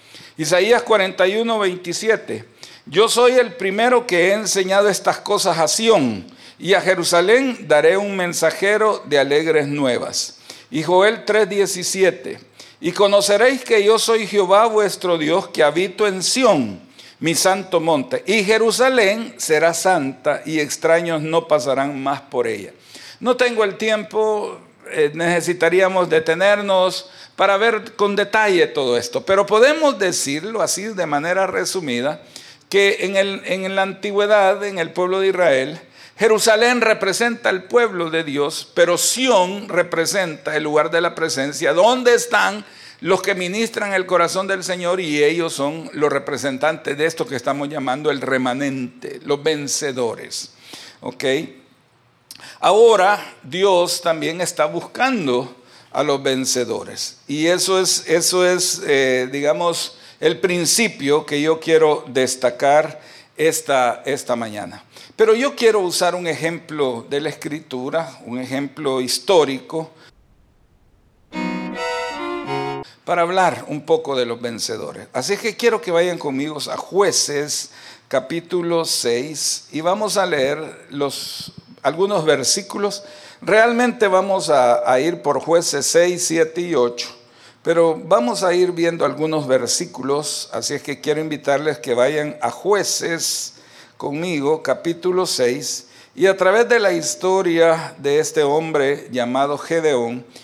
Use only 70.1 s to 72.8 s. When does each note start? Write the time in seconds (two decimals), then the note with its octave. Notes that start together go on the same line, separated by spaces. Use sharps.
71.33 F3 F#3 B3 D#4
71.74 B4 E5 F#5 A#5 E6
72.13 D4 F4
72.46 C#3 F4 G#4 F#5 A#5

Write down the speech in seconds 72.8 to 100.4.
para hablar un poco de los vencedores. Así que quiero que vayan conmigo a jueces capítulo 6 y vamos a leer los, algunos versículos. Realmente vamos a, a ir por jueces 6, 7 y 8, pero vamos a ir viendo algunos versículos, así es que quiero invitarles que vayan a jueces conmigo, capítulo 6, y a través de la historia de este hombre llamado Gedeón,